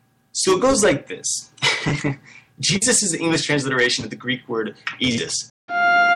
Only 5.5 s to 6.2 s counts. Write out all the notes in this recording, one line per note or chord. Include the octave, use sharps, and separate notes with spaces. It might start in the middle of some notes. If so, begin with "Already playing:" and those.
F5